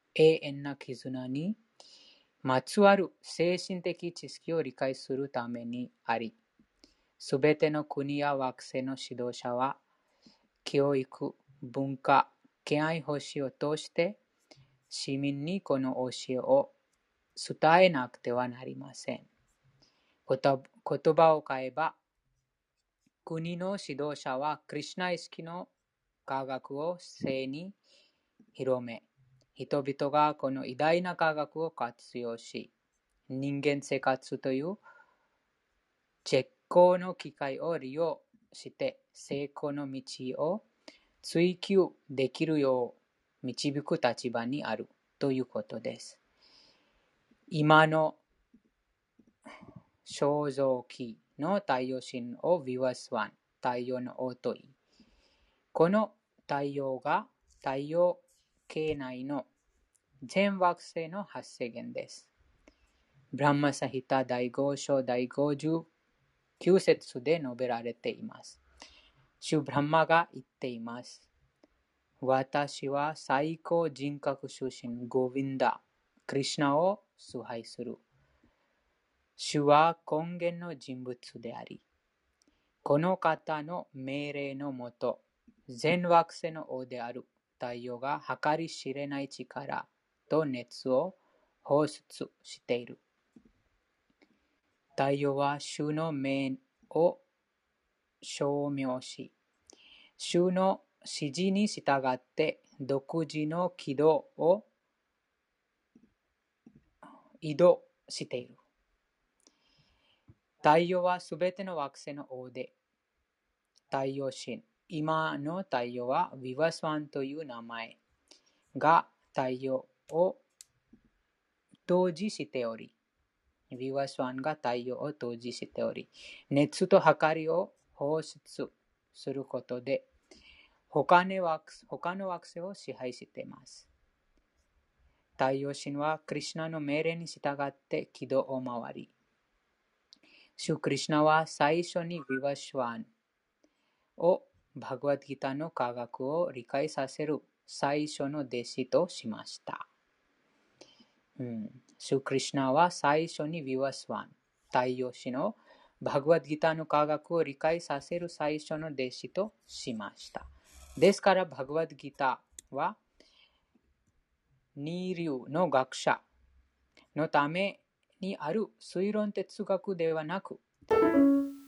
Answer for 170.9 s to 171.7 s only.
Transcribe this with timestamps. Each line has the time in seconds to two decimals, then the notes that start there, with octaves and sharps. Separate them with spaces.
170.91 A4
171.02 E4
171.14 C#4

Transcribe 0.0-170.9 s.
永遠な絆にまつわる精神的知識を理解するためにあり、すべての国や惑星の指導者は、教育、文化、敬愛奉仕を通して市民にこの教えを伝えなくてはなりません。言葉を変えば、国の指導者はクリュナ意識の科学を世に広め、人々がこの偉大な科学を活用し、人間生活という絶好の機会を利用して成功の道を追求できるよう導く立場にあるということです。今の肖像期の太陽神をビワスワン、太陽の王といい。この太陽が太陽系内の全惑星の発生源です。ブランマサヒタ第5章第59 節で述べられています。シュブランマが言っています。私は最高人格出身ゴヴィンダ、クリシナを崇拝する。主は根源の人物であり、この方の命令のもと、全惑星の王である太陽が計り知れない力と熱を放出している。太陽は主の命を証明し、主の指示に従って独自の軌道を移動している。太陽はすべての惑星の王で、太陽神、今の太陽はヴィワスワンという名前が太陽を統治しており、ヴィワスワンが太陽を統治しており、熱と明かりを放出することで、他の惑他の惑星を支配しています。太陽神はクリュナの命令に従って軌道を回り、シュクリシナは最初にビワシュワンをバグワッドギターの科学を理解させる最初の弟子としました。うん、シュクリシナは最初にビワスワン、太陽神のバグワッドギターの科学を理解させる最初の弟子としました。ですから、バグワッドギターは二流の学者のためにある推論哲学ではなく、